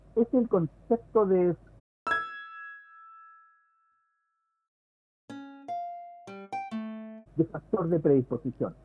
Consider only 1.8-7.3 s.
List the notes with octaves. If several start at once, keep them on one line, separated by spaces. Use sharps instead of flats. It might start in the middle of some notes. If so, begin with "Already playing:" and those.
E6 G#6
C#4
F5
G3
G5
A3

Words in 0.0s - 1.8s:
es el concepto de,